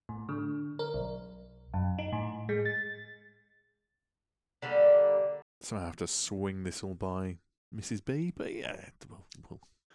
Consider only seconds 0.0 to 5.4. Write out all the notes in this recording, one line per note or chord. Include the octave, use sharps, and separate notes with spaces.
A2
D3
A#4
B1
F#2
D#4
A2
G#3
A6
D3 G3 A#3